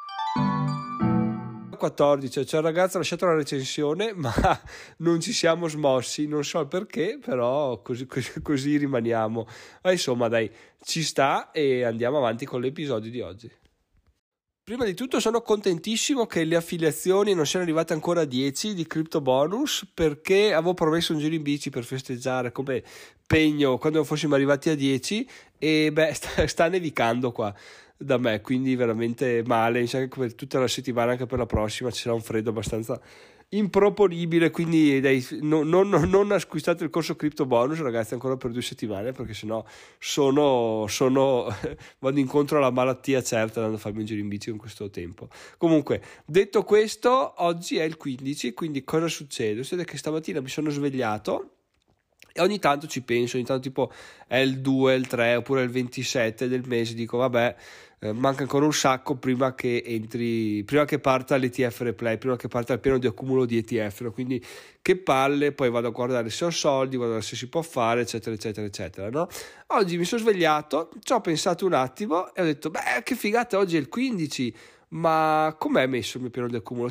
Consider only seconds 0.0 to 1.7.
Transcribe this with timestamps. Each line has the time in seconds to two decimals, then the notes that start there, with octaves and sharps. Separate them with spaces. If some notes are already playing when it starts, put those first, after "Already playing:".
Already playing: D6
0.09 G5
0.19 A5
0.27 B5
0.36 D3 G3 B3 C#6
0.68 D6
1.00 B2 F#3 A3 E4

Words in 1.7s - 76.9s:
a 14, cioè il ragazzo ha lasciato la recensione, ma non ci siamo smossi, non so perché, però così, così, così rimaniamo. Ma insomma, dai, ci sta e andiamo avanti con l'episodio di oggi. Prima di tutto sono contentissimo che le affiliazioni non siano arrivate ancora a 10 di Crypto Bonus perché avevo promesso un giro in bici per festeggiare come pegno quando fossimo arrivati a 10 e beh sta, sta nevicando qua da me quindi veramente male. Mi per tutta la settimana anche per la prossima ci sarà un freddo abbastanza improponibile quindi dai, no, no, no, non acquistate il corso Crypto Bonus ragazzi ancora per due settimane perché sennò sono, sono vado incontro alla malattia certa andando a farmi un giro in bici con questo tempo comunque detto questo oggi è il 15 quindi cosa succede? succede che stamattina mi sono svegliato e ogni tanto ci penso, ogni tanto tipo è il 2, il 3 oppure il 27 del mese, dico vabbè, eh, manca ancora un sacco prima che entri, prima che parta l'ETF replay, prima che parta il piano di accumulo di ETF, quindi che palle, poi vado a guardare se ho soldi, vado a vedere se si può fare, eccetera, eccetera, eccetera, no? Oggi mi sono svegliato, ci ho pensato un attimo e ho detto, beh, che figata, oggi è il 15, ma com'è messo il mio piano di accumulo?